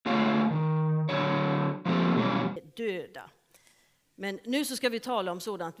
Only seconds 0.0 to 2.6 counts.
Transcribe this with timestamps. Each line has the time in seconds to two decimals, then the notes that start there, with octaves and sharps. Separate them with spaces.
0.06 D3 A3 F4 G#4 C#5 F5
0.50 D#3
1.09 D3 F#3 C#5
1.85 F3 F#3 A#3 C4 G4 A4
2.15 B2 D3 E3 F#3 G3 C#4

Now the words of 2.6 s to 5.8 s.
är döda. Men nu så ska vi tala om sådant